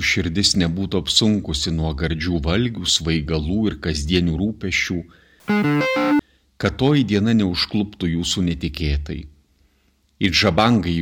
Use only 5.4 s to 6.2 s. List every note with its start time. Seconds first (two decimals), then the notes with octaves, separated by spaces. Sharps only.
5.49 G#3
5.64 D3
5.81 C5
5.96 D4